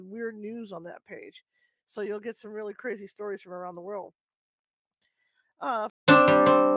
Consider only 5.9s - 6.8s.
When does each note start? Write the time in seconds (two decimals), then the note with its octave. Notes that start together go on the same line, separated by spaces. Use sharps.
6.08 C4 D4
6.28 G3
6.46 C4